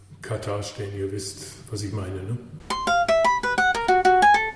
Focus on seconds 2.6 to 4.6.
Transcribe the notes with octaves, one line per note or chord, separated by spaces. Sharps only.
C6
F5
E5
B5
B4
F#5
A#4
F#4
F#4
G#5
A4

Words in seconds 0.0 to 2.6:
Katar stehen, ihr wisst, was ich meine. Ne?